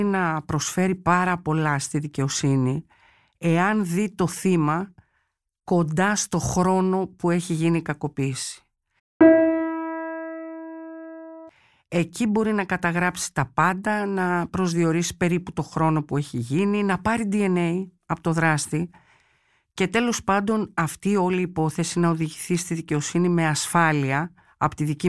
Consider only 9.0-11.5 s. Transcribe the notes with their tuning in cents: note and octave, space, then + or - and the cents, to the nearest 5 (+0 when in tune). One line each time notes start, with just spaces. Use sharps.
E4 -30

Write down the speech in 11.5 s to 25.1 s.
Εκεί μπορεί να καταγράψει τα πάντα, να προσδιορίσει περίπου το χρόνο που έχει γίνει, να πάρει DNA από το δράστη και τέλος πάντων αυτή όλη η υπόθεση να οδηγηθεί στη δικαιοσύνη με ασφάλεια από τη δική